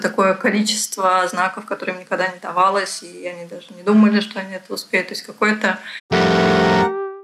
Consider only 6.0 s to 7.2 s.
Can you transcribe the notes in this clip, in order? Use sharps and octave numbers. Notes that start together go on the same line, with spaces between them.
F2 G3 A3 G4 A#4 F#5 A#5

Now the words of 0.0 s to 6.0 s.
такое количество знаков, которым никогда не давалось, и они даже не думали, что они это успеют. То есть какое-то